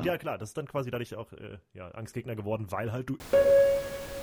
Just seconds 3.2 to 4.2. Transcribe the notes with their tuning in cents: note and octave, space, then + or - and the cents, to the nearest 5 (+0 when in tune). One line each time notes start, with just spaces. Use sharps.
C#5 +0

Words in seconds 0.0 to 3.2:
Ja, klar, das ist dann quasi dadurch auch äh, ja, Angstgegner geworden, weil halt du